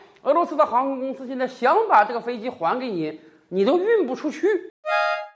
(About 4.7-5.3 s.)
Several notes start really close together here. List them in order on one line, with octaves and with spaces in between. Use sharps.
D#5 F5 G#5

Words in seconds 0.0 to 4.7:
俄罗斯的航空公司现在想把这个飞机还给你，你都运不出去。